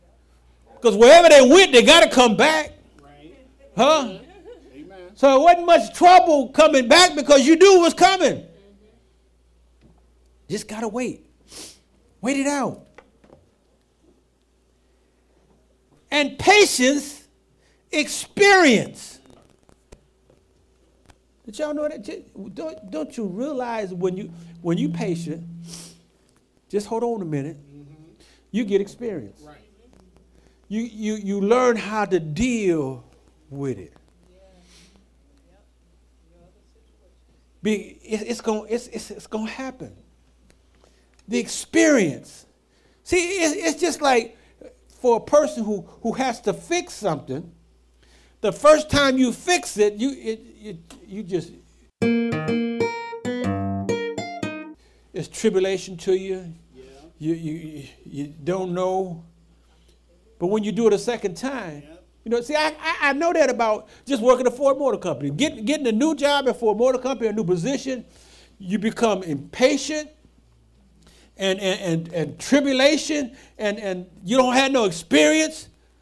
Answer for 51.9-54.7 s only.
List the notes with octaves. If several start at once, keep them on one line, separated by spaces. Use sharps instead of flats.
A#3
D#3
A#3
A#4
B3
G2
A#4
F5
D#4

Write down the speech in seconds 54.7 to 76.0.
it's tribulation to you. Yeah. You you you don't know. But when you do it a second time, Yep. you know, see, I, I, I know that about just working at Ford Motor Company. Get, getting a new job at Ford Motor Company, a new position, you become impatient and, and, and, and tribulation, and, and you don't have no experience.